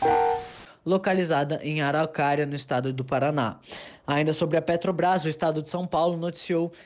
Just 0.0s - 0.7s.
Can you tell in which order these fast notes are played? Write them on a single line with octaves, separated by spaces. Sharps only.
G5 A#4 F#5 A5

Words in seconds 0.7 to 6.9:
localizada em Araucária, no estado do Paraná. Ainda sobre a Petrobras, o estado de São Paulo noticiou